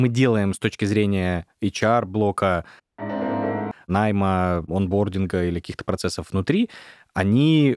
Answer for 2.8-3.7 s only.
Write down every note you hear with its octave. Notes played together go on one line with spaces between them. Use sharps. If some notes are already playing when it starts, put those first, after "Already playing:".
G#2 D4 E4
C4 D4
G#2 A#3 C4
G#2 A3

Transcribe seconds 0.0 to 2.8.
мы делаем с точки зрения HR-блока,